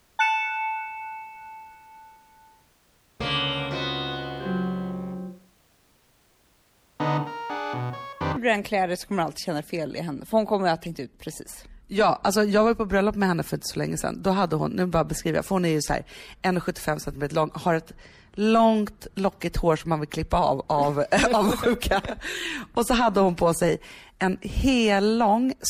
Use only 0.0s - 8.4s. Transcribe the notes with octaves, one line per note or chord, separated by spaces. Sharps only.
A5 F#6 C#7 E7
C#2 D3 A#3 B3 C#5
B3 C4 F4 F#4 D#5
F#3 C4 G4
D3 B3 D#4
A#4
D4 G#4 F#5
B2
C#5
F2 D#3 D4 G4 B4 C5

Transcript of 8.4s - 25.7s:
du än klär dig så kommer du alltid känna fel i henne. För hon kommer ju ha tänkt ut precis. Ja, alltså jag var på bröllop med henne för inte så länge sedan. Då hade hon, nu bara beskriver jag, för hon är ju så här 1,75 cm lång, har ett långt lockigt hår som man vill klippa av av, av sjuka. Och så hade hon på sig en hellång